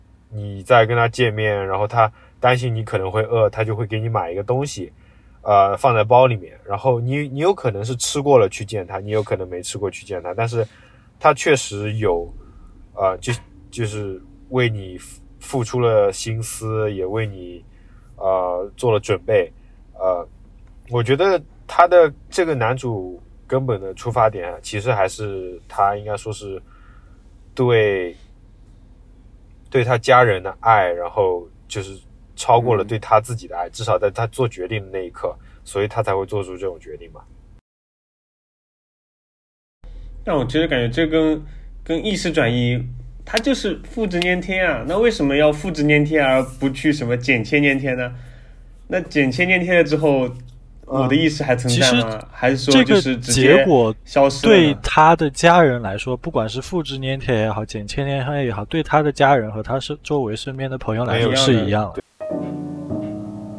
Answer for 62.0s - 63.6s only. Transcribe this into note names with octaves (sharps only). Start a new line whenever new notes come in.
D#5
F#1 F#2 D3 F3 B3 D5
A#1 G#2 D#3 D#5